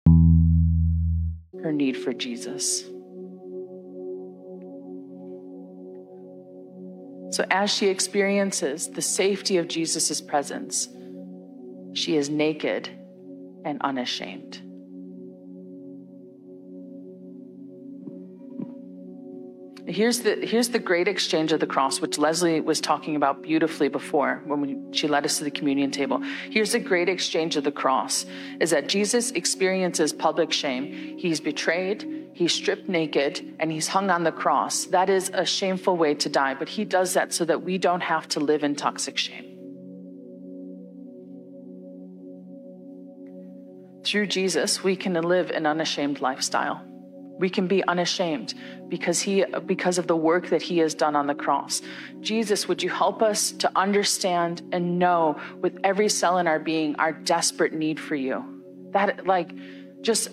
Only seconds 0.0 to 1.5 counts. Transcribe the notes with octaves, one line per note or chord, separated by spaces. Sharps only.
E2